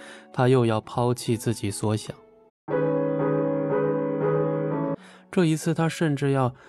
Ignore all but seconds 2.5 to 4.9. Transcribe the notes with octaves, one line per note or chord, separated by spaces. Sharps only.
D#3 G#3 C#4 G#4 B4
D#3 G#3 C#4 G#4 B4
D#3 G#3 C#4 G#4 B4
D#3 G#3 C#4 G#4 B4
E3 A3 C#4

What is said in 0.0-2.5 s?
他又要抛弃自己所想，